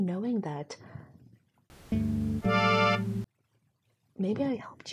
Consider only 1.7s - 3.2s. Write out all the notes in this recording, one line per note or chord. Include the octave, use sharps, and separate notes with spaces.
D2 G2 A3
A2 F#3 G3 A4 D5 F5